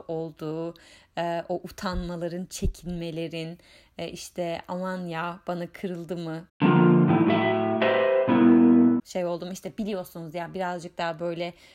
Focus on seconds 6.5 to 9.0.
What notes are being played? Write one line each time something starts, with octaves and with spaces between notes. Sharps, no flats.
D3 F3 A#3 F4
A2 E3 D#4 E4
A2 F#4 E5
G4 B4 C5 D#5 E5
A#2 B3 E4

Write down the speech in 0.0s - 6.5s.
olduğu e, o utanmaların, çekinmelerin e, işte aman ya bana kırıldı mı